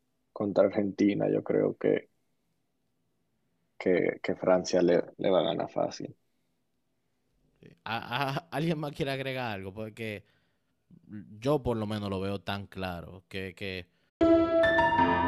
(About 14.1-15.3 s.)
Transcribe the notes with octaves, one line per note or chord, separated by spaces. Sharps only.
E4
A6
A#5
F2